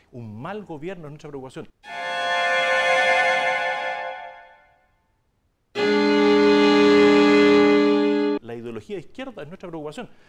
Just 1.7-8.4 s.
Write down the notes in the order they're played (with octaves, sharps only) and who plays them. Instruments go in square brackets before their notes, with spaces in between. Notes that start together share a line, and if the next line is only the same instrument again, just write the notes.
[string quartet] C5 D5 F5 F#5 G#5 A5
[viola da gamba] G#3 D4 G#4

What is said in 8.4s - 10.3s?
La ideología de izquierda es nuestra preocupación.